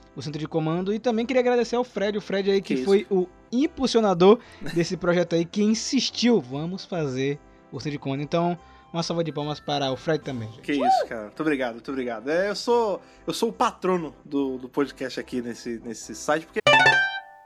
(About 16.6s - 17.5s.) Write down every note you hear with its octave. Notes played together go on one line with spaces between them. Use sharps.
D5
A5
F#5
A5
G5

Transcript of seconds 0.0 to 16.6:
o Centro de Comando. E também queria agradecer ao Fred, o Fred aí que, Que foi o impulsionador desse projeto aí, que insistiu, vamos fazer o Centro de Comando. Então, uma salva de palmas para o Fred também. gente. Que isso, cara. Muito obrigado, muito obrigado. É, eu sou eu sou o patrono do, do podcast aqui nesse, nesse site, porque